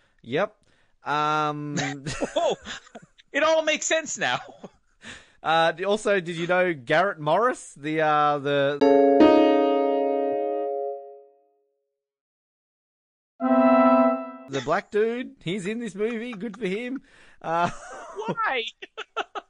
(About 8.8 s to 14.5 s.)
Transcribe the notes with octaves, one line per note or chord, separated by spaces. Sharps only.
C#4 G#4 A4 C#5 F5
D#4
B3 C4 E5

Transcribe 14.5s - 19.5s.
the black dude? He's in this movie. Good for him. Uh, Why?